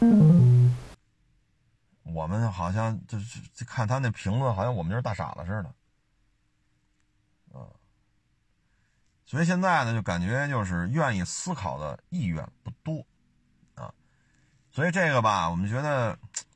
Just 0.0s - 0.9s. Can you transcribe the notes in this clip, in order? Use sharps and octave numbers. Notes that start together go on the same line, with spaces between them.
A#3
G#3
D#3
F3
B2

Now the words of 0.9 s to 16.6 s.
我们好像就是看他那评论，好像我们就是大傻子似的，啊，所以现在呢，就感觉就是愿意思考的意愿不多，啊，所以这个吧，我们觉得，